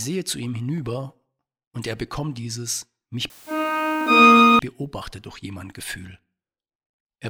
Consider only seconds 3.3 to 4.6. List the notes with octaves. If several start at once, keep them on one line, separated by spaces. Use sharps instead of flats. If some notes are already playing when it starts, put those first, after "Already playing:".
D#4
A#3 D#6